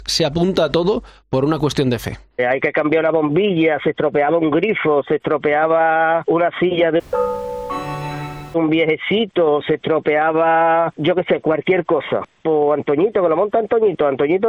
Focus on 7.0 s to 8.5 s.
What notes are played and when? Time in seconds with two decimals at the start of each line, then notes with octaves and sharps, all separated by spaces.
7.13 B4 C#5 A5 D#6
7.70 D3 F#4 C#6 E6